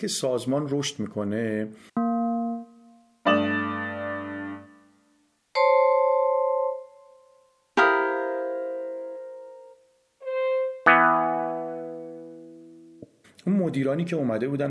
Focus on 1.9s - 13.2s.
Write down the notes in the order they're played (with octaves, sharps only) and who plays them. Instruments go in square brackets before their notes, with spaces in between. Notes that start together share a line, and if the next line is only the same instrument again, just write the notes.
[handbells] A#3
[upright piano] G2 A3 D5 D#6 E7 F#7
[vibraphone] C5 C#5 A5 C6
[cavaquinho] E4 F5 D#6 [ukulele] G4 [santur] A#4 C5
[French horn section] C5
[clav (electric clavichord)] E3 B3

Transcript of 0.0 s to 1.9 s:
که سازمان رشد می‌کنه